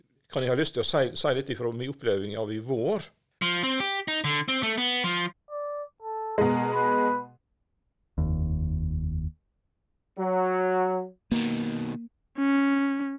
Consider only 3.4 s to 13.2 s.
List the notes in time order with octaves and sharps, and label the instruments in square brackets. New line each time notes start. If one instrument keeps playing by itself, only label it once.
[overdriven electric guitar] F3
C4
G4
D#4
D3
C4
A3
B3
F3
[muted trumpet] D5
A4
[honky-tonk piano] B2 G#3 [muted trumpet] A#4
[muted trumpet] B4
[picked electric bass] F1 D#2
[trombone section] F#3
[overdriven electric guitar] B2 D#3 [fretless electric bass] A#3
[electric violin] C#4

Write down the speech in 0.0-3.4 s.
Kan jeg ha lyst til å si, si litt fra min opplevelse av i vår?